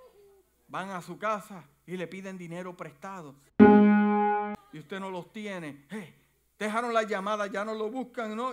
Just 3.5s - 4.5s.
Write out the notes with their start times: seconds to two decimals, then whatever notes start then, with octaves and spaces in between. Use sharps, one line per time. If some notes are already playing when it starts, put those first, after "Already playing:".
3.60 G#3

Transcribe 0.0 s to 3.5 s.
Van a su casa y le piden dinero prestado